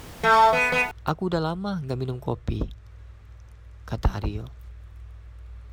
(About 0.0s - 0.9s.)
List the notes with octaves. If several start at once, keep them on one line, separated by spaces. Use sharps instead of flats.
A3
B3
B3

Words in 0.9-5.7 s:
aku udah lama nggak minum kopi. Kata Aryo.